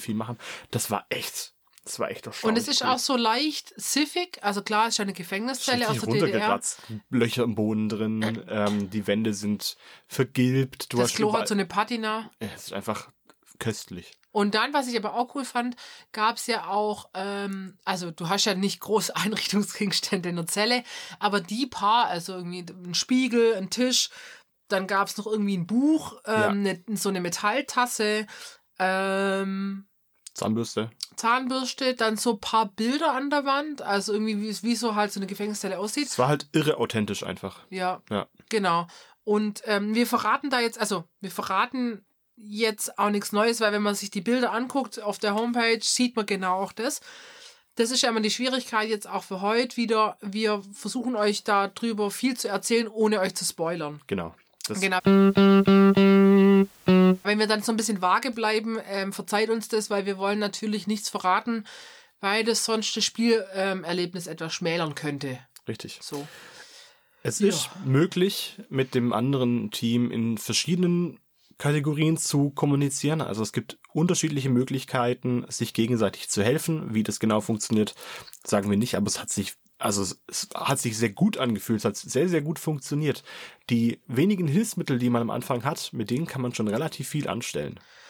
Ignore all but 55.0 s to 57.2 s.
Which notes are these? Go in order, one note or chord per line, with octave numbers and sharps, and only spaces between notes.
G3
G3
G3
G3
F#3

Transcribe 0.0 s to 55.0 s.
viel machen. Das war echt das war echt doch Und es ist auch so leicht siffig. Also klar, es ist eine Gefängniszelle aus der DDR. Löcher im Boden drin. Ähm, die Wände sind vergilbt. Du das Klo hat so eine Patina. Es ist einfach köstlich. Und dann, was ich aber auch cool fand, gab es ja auch, ähm, also du hast ja nicht große Einrichtungsgegenstände in der Zelle, aber die paar, also irgendwie ein Spiegel, ein Tisch, dann gab es noch irgendwie ein Buch, ähm, ja. ne, so eine Metalltasse, ähm, Zahnbürste. Zahnbürste, dann so paar Bilder an der Wand, also irgendwie wie, wie so halt so eine Gefängniszelle aussieht. Es war halt irre authentisch einfach. Ja, ja. genau. Und ähm, wir verraten da jetzt, also wir verraten jetzt auch nichts Neues, weil wenn man sich die Bilder anguckt auf der Homepage, sieht man genau auch das. Das ist ja immer die Schwierigkeit jetzt auch für heute wieder. Wir versuchen euch da drüber viel zu erzählen, ohne euch zu spoilern. Genau. Genau,